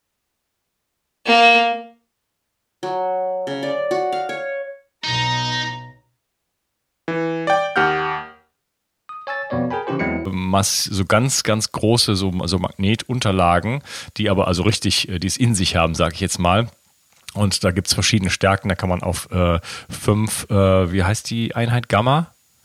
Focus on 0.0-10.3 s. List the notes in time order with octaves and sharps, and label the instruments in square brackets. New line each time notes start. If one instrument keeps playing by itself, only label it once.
[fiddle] A#3
[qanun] F#3
C#3
D5
F#4
F5
C#5
[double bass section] B1 [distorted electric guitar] D#4 [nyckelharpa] A#5
[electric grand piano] E3
D5 G5
D#2 G4 F#5 F6 G6
[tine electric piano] D#6
C#5 G#5 E6 A6
F2 B2 B3 C#5 D5
G#4 A#4 G5 G#5 B5
C#3 E3 C#4 E4 G4 C5
E2 F#3 G#3 C4 E4 C#7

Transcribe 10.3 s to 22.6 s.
mass, so ganz, ganz große so, so Magnetunterlagen, die aber also richtig, äh, die es in sich haben, sage ich jetzt mal. Und da gibt's verschiedene Stärken, da kann man auf äh, fünf, äh, wie heißt die Einheit, Gamma?